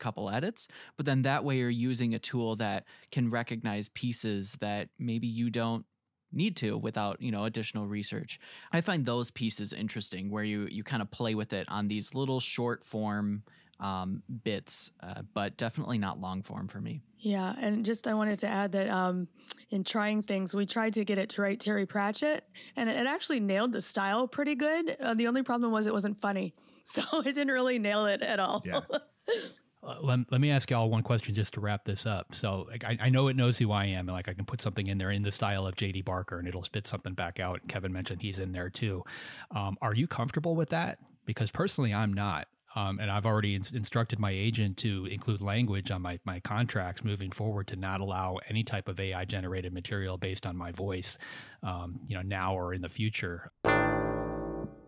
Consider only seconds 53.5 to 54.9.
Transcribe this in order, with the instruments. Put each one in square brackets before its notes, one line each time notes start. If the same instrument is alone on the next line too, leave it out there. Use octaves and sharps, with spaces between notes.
[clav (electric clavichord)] A1 A2 D#3 D4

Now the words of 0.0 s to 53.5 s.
couple edits. But then that way you're using a tool that can recognize pieces that maybe you don't need to without you know additional research i find those pieces interesting where you you kind of play with it on these little short form um, bits uh, but definitely not long form for me yeah and just i wanted to add that um, in trying things we tried to get it to write terry pratchett and it actually nailed the style pretty good uh, the only problem was it wasn't funny So it didn't really nail it at all. Yeah. Uh, let, let me ask y'all one question just to wrap this up. So, like, I, I know it knows who I am, and like I can put something in there in the style of JD Barker, and it'll spit something back out. Kevin mentioned he's in there too. Um, are you comfortable with that? Because personally, I'm not. Um, and I've already in- instructed my agent to include language on my, my contracts moving forward to not allow any type of AI generated material based on my voice, um, you know, now or in the future.